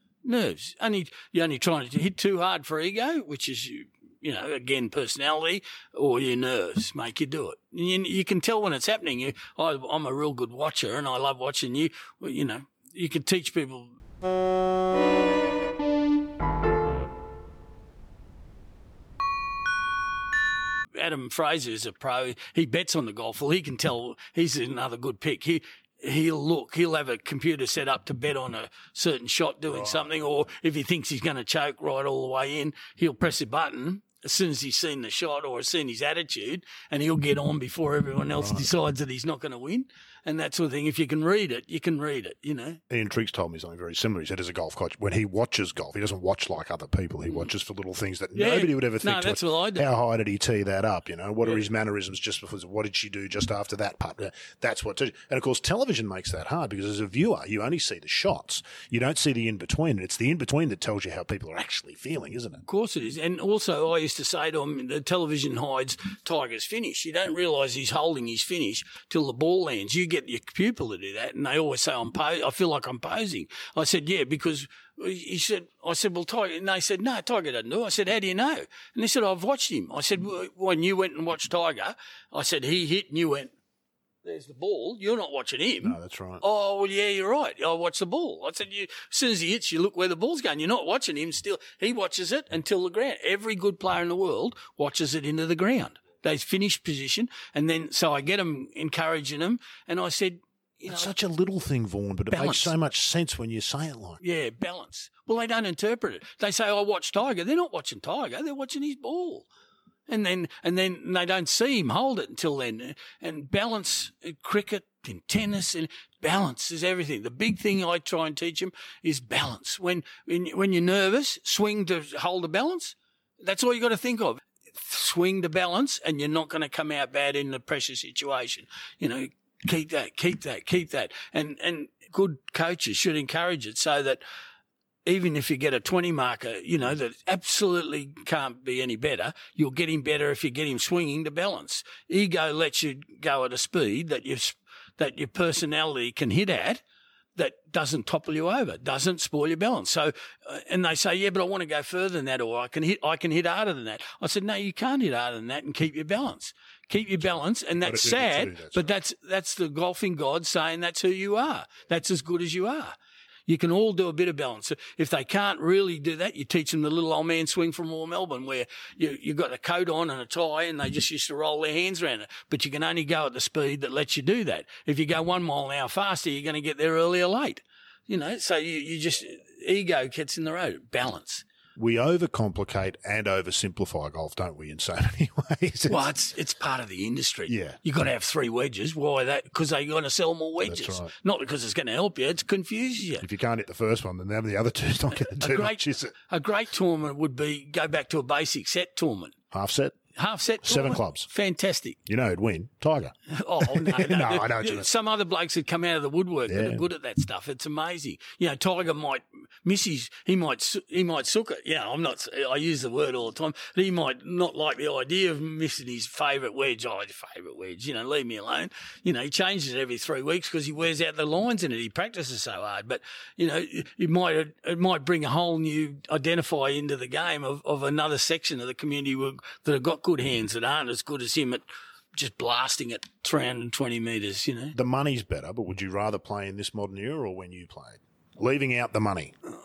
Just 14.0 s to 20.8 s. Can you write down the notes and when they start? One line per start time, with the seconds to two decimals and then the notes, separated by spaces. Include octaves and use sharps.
14.23 F#3
14.93 D4 D#4 B4
15.79 D4
16.40 G1 D#2 B5
16.62 D#2 F4 A4
16.86 C2
19.20 C#6
19.66 F#6
20.33 A6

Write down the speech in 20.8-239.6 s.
Adam Fraser is a pro. He bets on the golf. Well, he can tell he's another good pick. He he'll look, he'll have a computer set up to bet on a certain shot doing something, or if he thinks he's going to choke right all the way in, he'll press a button as soon as he's seen the shot or seen his attitude, and he'll get on before everyone else decides that he's not going to win, and that sort of thing. If you can read it, you can read it, you know. Ian Triggs told me something very similar. He said, as a golf coach, when he watches golf, he doesn't watch like other people. He watches for little things that Mm. Yeah. nobody would ever No, think. to that's it. what I do. How high did he tee that up? You know, what are his mannerisms just before? What did she do just after that putt? That's what. And of course, television makes that hard because as a viewer, you only see the shots. You don't see the in between. And It's the in between that tells you how people are actually feeling, isn't it? Of course it is. And also, I used to say to him, the television hides Tiger's finish. You don't realise he's holding his finish till the ball lands. You get your pupil to do that. And they always say, I'm po- I feel like I'm posing. I said, yeah, because he said, I said, well, Tiger, and they said, no, Tiger doesn't do it. I said, how do you know? And they said, I've watched him. I said, when you went and watched Tiger, I said, he hit and you went, there's the ball. You're not watching him. No, that's right. Oh, well, yeah, you're right. I watch the ball. I said, you, as soon as he hits, you look where the ball's going. You're not watching him still. He watches it until the ground. Every good player in the world watches it into the ground. They finish position. And then, so I get them encouraging them. And I said, you know, It's such a little thing, Vaughan, but it Balance. makes so much sense when you say it like. yeah, balance. Well, they don't interpret it. They say, I watch Tiger. They're not watching Tiger. They're watching his ball. And then, and then they don't see him hold it until then. And balance, in cricket, and tennis, and balance is everything. The big thing I try and teach them is balance. When, when, when you're nervous, swing to hold the balance. That's all you got to think of. Swing the balance and you're not going to come out bad in the pressure situation. You know, keep that, keep that, keep that. And, and good coaches should encourage it so that even if you get a 20 marker, you know, that absolutely can't be any better. You'll get him better if you get him swinging the balance. Ego lets you go at a speed that you that your personality can hit at that doesn't topple you over, doesn't spoil your balance. So, uh, and they say, yeah, but I want to go further than that, or I can hit, I can hit harder than that. I said, no, you can't hit harder than that and keep your balance. Keep your balance. And that's sad, that's but right. that's, that's the golfing god saying that's who you are. That's as good as you are. You can all do a bit of balance. If they can't really do that, you teach them the little old man swing from Royal Melbourne where you, you've got a coat on and a tie and they just used to roll their hands around it. But you can only go at the speed that lets you do that. If you go one mile an hour faster, you're going to get there early or late. You know, so you, you just, ego gets in the road. Balance we overcomplicate and oversimplify golf, don't we? In so many ways. well, it's it's part of the industry. Yeah, you have got to have three wedges. Why that? Because they're going to sell more wedges. Right. Not because it's going to help you. It's confuses you. If you can't hit the first one, then the other two's not going to do great, much, is it? A great tournament would be go back to a basic set tournament. Half set half set. Seven clubs. Fantastic. You know who'd win? Tiger. Oh, no, no. no I know Some other blokes had come out of the woodwork yeah. that are good at that stuff. It's amazing. You know, Tiger might miss his, he might, he might sook it. Yeah, I'm not, I use the word all the time, but he might not like the idea of missing his favourite wedge. Oh, his favourite wedge. You know, leave me alone. You know, he changes it every three weeks because he wears out the lines in it. He practices so hard. But, you know, it might, it might bring a whole new identifier into the game of, of another section of the community that have got good hands that aren't as good as him at just blasting at 320 metres, you know. The money's better, but would you rather play in this modern era or when you played? Leaving out the money.